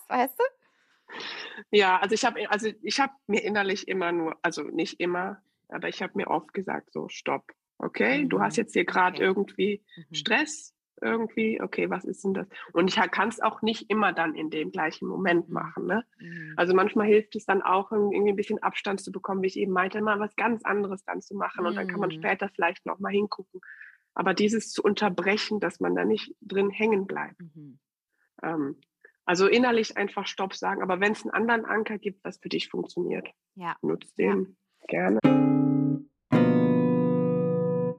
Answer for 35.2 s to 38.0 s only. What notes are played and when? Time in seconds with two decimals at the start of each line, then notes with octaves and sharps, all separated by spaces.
35.24 D3 C4 G#4
36.32 B2 D3 F3 A#3 B3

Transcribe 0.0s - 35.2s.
weißt du? Ja, also ich habe also ich habe mir innerlich immer nur, also nicht immer, aber ich habe mir oft gesagt, so stopp. Okay, mhm. du hast jetzt hier gerade okay. irgendwie mhm. Stress, irgendwie, okay, was ist denn das? Und ich kann es auch nicht immer dann in dem gleichen Moment mhm. machen. Ne? Mhm. Also manchmal hilft es dann auch, irgendwie ein bisschen Abstand zu bekommen, wie ich eben meinte, mal was ganz anderes dann zu machen. Mhm. Und dann kann man mhm. später vielleicht noch mal hingucken. Aber dieses zu unterbrechen, dass man da nicht drin hängen bleibt. Mhm. Ähm, also innerlich einfach Stopp sagen. Aber wenn es einen anderen Anker gibt, was für dich funktioniert, ja. nutzt den. Ja. Gerne.